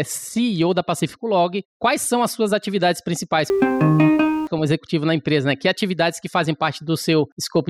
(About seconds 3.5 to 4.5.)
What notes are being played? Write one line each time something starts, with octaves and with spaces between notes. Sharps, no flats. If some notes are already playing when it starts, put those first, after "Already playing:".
Already playing: G4
C4
D#3
D#4
D#4